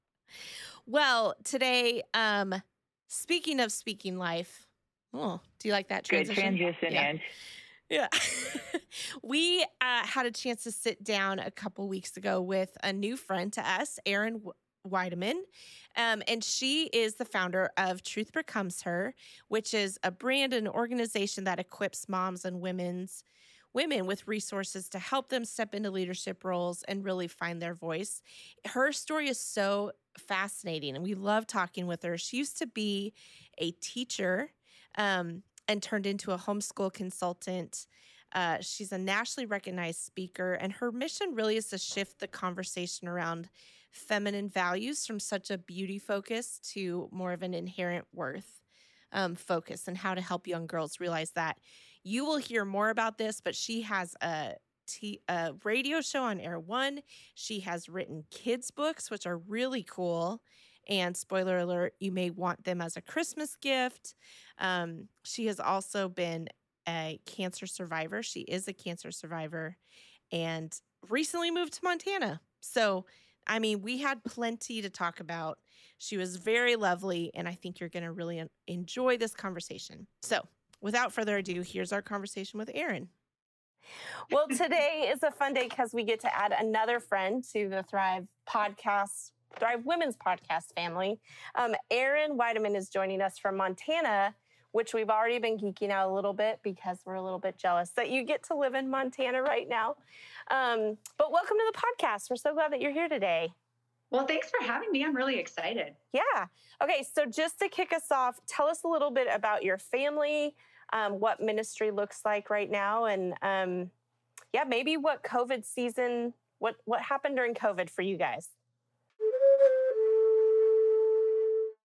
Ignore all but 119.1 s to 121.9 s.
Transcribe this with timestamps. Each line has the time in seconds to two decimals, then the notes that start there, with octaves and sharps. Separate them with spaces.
119.20 A4
119.32 C5
119.39 C#5
119.58 C#5
119.66 C5
119.94 A4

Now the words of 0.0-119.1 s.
well, today um speaking of speaking life. Oh, do you like that transition? Good transition, yeah. Yeah. we uh, had a chance to sit down a couple weeks ago with a new friend to us, Erin Weidemann. Um, and she is the founder of Truth Becomes Her, which is a brand and organization that equips moms and women's women with resources to help them step into leadership roles and really find their voice. Her story is so fascinating, and we love talking with her. She used to be a teacher um, and turned into a homeschool consultant. Uh, she's a nationally recognized speaker, and her mission really is to shift the conversation around feminine values from such a beauty focus to more of an inherent worth um, focus and how to help young girls realize that. You will hear more about this, but she has a T, a radio show on Air One. She has written kids' books, which are really cool. And spoiler alert, you may want them as a Christmas gift. Um, she has also been a cancer survivor. She is a cancer survivor and recently moved to Montana. So, I mean, we had plenty to talk about. She was very lovely, and I think you're going to really enjoy this conversation. So, without further ado, here's our conversation with Erin. Well, today is a fun day because we get to add another friend to the Thrive podcast, Thrive Women's podcast family. Um, Erin Weidemann is joining us from Montana which we've already been geeking out a little bit because we're a little bit jealous that you get to live in Montana right now. Um, but welcome to the podcast. We're so glad that you're here today. Well, thanks for having me. I'm really excited. Yeah. Okay. So, just to kick us off, tell us a little bit about your family, um, what ministry looks like right now, and um, yeah, maybe what COVID season, what what happened during COVID for you guys